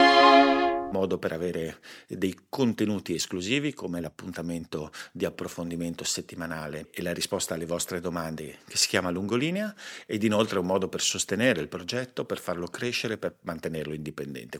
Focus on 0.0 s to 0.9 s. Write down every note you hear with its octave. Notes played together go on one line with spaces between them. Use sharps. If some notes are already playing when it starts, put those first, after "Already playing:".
Already playing: C#4 F4 G#4 C6